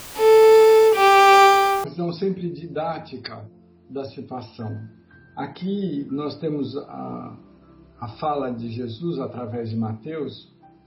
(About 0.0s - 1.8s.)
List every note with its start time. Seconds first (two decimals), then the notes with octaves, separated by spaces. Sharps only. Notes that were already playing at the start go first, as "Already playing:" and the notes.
0.18 A4
0.95 G4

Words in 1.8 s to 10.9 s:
visão sempre didática da situação. Aqui nós temos a, a fala de Jesus através de Mateus,